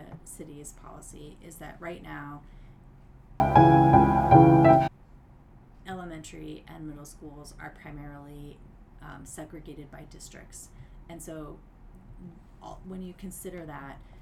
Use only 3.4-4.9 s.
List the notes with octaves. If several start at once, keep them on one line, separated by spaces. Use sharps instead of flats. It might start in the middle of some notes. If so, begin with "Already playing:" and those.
Already playing: C#2 E5 G5
C#3 E3 G#5
C#2 G5
C#3 E3 G5
E5
G5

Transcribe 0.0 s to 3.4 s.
city's policy is that right now,